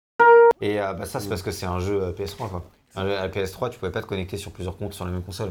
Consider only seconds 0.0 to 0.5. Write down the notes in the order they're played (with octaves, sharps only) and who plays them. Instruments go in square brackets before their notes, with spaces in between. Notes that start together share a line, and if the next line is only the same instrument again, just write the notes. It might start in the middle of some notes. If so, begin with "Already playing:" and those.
[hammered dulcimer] A#4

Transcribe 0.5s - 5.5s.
Et euh, bah, ça, c'est parce que c'est un jeu euh, PS3, quoi. À la PS3, tu pouvais pas te connecter sur plusieurs comptes sur la même console.